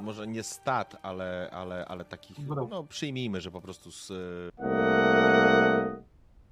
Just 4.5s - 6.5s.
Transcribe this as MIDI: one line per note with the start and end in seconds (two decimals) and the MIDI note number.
4.60 5.98 36
4.60 5.98 57
4.60 5.98 58
4.60 5.98 75
4.60 5.98 78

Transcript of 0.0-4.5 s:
może nie stat, ale, ale, ale takich, Grup. no przyjmijmy, że po prostu z,